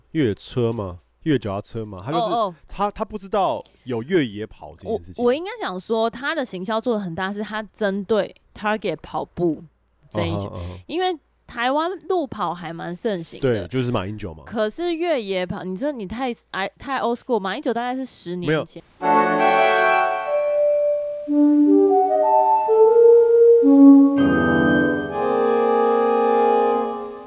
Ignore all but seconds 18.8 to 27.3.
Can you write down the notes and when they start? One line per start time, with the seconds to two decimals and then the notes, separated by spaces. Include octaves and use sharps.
19.02 F3 A3 D4 F#4 A4 C#5 F#5
19.39 F#4 E5 G5
20.26 D5
21.28 D4
21.66 G4
21.89 F#5
22.09 D#5
22.22 A5
22.68 A4
22.85 A#4
23.28 A#4
23.62 C#4
24.18 E2 G2 D3 D#6 G6
25.10 A#3 C4 G#4 D5 G#5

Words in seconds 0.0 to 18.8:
越野车吗？越野脚踏车吗？他就是、oh, oh. 他他不知道有越野跑这件事情。我，我应该讲说他的行销做的很大，是他针对 Target 跑步 这一群，uh uh. 因为。台湾路跑还蛮盛行的，对，就是马英九嘛。可是越野跑，你知道你太哎太 old school，马英九大概是十年前。